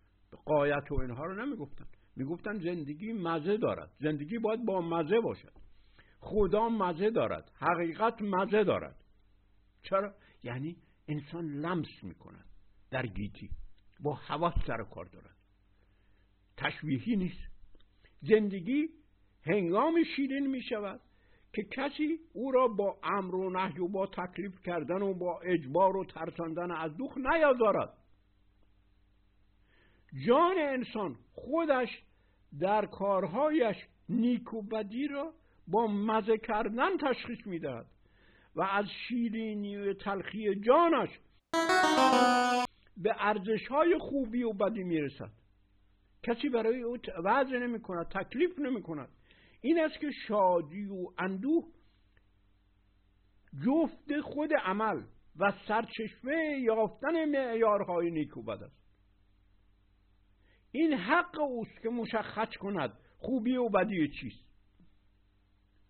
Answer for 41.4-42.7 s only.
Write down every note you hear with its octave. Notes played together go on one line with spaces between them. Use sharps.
E4
F#4
D#4
C4
B3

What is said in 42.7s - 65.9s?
به ارزش های خوبی و بدی می‌رسد. کسی برای او وضع نمی کند تکلیف نمی کند این است که شادی و اندوه جفت خود عمل و سرچشمه یافتن معیارهای نیک و بد است این حق اوست که مشخص کند خوبی و بدی چیست.